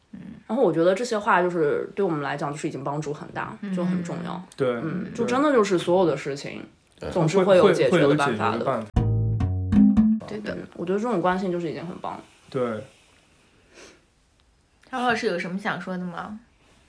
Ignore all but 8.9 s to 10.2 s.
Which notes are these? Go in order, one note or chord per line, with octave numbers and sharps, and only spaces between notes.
A1 D#3
F#2
G#3 C4
A3